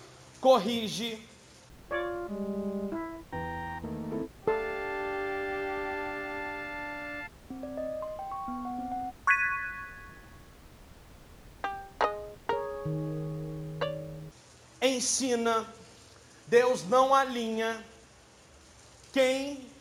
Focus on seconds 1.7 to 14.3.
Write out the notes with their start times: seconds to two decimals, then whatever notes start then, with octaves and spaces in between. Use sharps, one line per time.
1.91 F4 C#5 D5
2.28 G3 G#3
2.92 E4
3.32 E2 G5 A#5
3.84 D#3 A3 A#3
4.12 C4 E4 A4
4.48 D4 G4 A4 F5 A5
7.50 C4
7.63 D5
7.77 D#5
8.02 C6
8.19 G5
8.32 C#6
8.48 B3
8.65 F#5
8.79 C4
8.92 F#5
9.27 C#6 F#6 G#6 A6 B6 D#7
11.64 G4
12.01 G#3 A#4 D#5
12.49 G#4 A#4 C#5
12.86 D#3
13.81 C#5 D5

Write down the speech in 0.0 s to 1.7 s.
corrige,